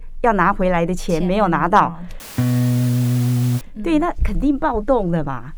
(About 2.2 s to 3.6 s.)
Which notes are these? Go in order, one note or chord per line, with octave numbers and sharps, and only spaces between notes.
B2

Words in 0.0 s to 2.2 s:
要拿回来的钱没有拿到，